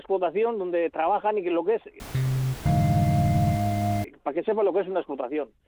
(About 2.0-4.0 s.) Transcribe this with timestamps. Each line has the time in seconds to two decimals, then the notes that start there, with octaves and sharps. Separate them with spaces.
2.15 C3
2.65 F1 G#2 D3 E3 G#3 F5